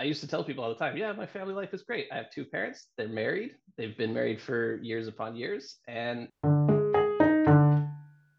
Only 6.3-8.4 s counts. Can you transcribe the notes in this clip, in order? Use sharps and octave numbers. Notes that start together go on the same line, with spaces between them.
D3
G#3
G#4
D#4
D3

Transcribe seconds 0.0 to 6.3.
used to tell people all the time, yeah, my family life is great. I have two parents. They're married. They've been married for years upon years, and